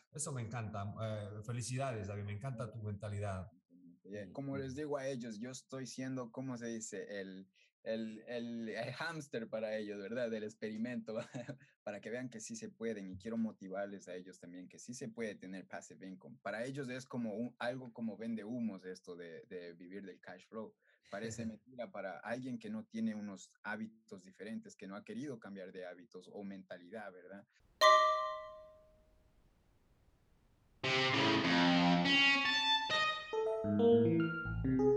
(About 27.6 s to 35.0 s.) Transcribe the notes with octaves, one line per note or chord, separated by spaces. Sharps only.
D#5 C6 D6 B6
C3
A2 C#3
F2
C#4
A5
D#5
A4
E5
G#2
A#3
A2
E3
F6
A1
C3
G#4